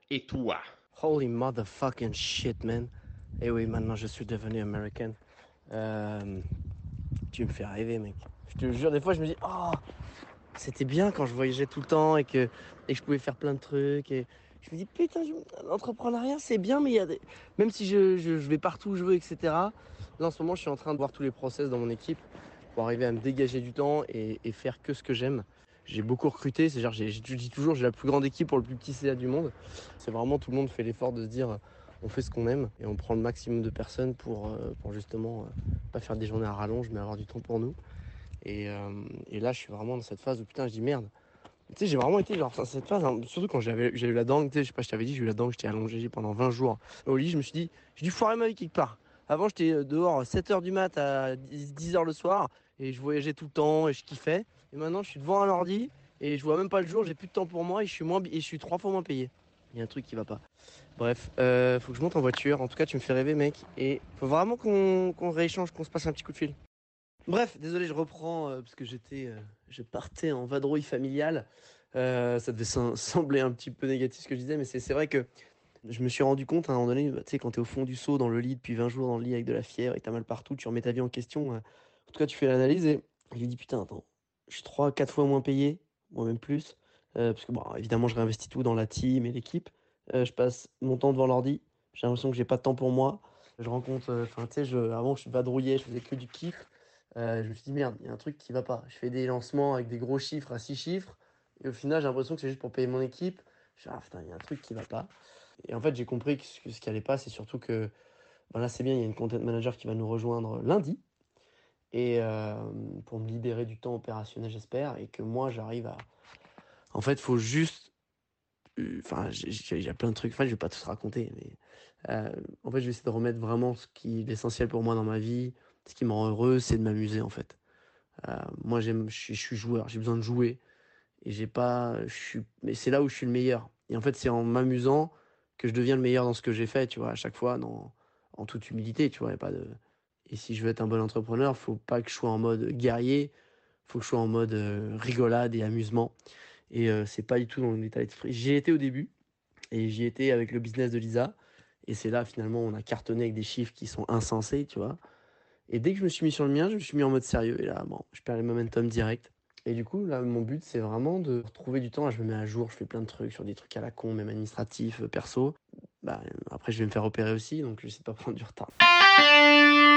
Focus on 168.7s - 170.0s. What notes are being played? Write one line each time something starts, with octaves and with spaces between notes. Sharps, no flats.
F4
G4
D4